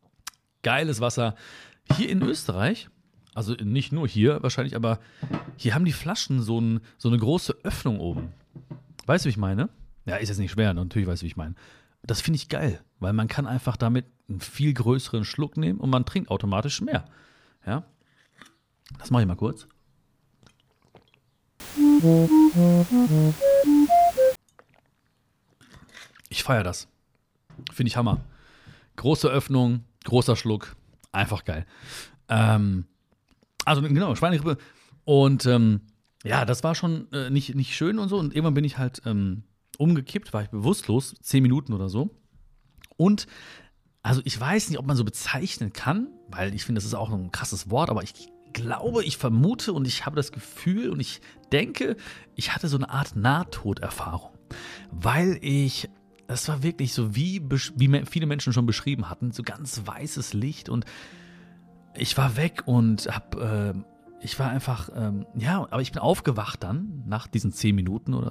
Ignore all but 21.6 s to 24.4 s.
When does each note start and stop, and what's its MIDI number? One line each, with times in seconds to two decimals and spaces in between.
21.77 22.01 62
22.01 22.28 52
22.29 22.47 63
22.54 22.82 53
22.91 23.05 59
23.08 23.29 51
23.41 23.65 73
23.65 23.84 62
23.89 24.09 77
24.17 24.28 72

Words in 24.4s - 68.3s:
Ich feiere das. Finde ich Hammer. Große Öffnung, großer Schluck, einfach geil. Ähm, also genau, Schweinegrippe. Und ähm, ja, das war schon äh, nicht, nicht schön und so. Und irgendwann bin ich halt ähm, umgekippt, war ich bewusstlos, zehn Minuten oder so. Und also ich weiß nicht, ob man so bezeichnen kann, weil ich finde, das ist auch ein krasses Wort, aber ich glaube, ich vermute und ich habe das Gefühl und ich denke, ich hatte so eine Art Nahtoderfahrung, weil ich das war wirklich so, wie, wie viele Menschen schon beschrieben hatten, so ganz weißes Licht und ich war weg und hab, äh, ich war einfach, ähm, ja, aber ich bin aufgewacht dann nach diesen zehn Minuten oder